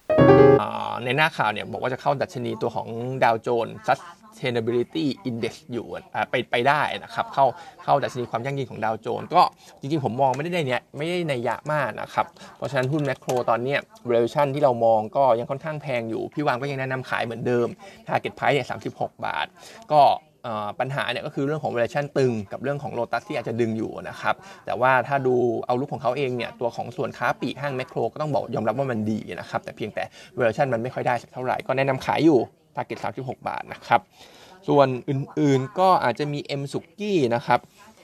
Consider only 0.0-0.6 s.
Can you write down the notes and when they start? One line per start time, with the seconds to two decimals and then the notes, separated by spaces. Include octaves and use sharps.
0.10 D#5
0.17 F2 C3 D#3 C#5
0.28 G4
0.38 G#4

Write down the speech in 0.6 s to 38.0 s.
ในหน้าข่าวเนี่ยบอกว่าจะเข้าดัชนีตัวของ ดาวโจนส์ Sustainability Index อยู่ ไปไปได้นะครับ เข้าเข้าดัชนีความยั่งยืนของดาวโจนส์ก็ จริง ๆ ผมมองไม่ได้ในเนี้ยไม่ได้ในยะมากนะครับ เพราะฉะนั้นหุ้นแมคโครตอนเนี้ย valuation ที่เรามองก็ยังค่อนข้างแพงอยู่ พี่วางก็ยังแนะนำขายเหมือนเดิม target price เนี่ย36 บาท ก็ ปัญหาเนี่ยก็คือเรื่องของ valuation ตึงกับเรื่องของโ o ตัสที่อาจจะดึงอยู่นะครับ แต่ว่าถ้าดูเอาลุกของเขาเองเนี่ยตัวของส่วนค้าปลีกห้างแมคโครก็ต้องบอกยอมรับว่ามันดีนะครับ แต่เพียงแต่ valuation มันไม่ค่อยได้สักเท่าไหร่ ก็แนะนำขายอยู่ target 36 บาทนะครับ ส่วนอื่นๆก็อาจจะมี M สุกี้นะครับ